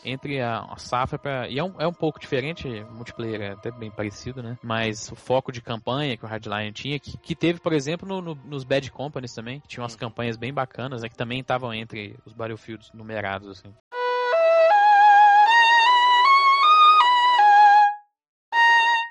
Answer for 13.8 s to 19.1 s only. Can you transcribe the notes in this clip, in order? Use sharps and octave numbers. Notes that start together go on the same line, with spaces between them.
B4
E5
G#5
A#5
B5
C#6
D#6
B5
G#5
A#5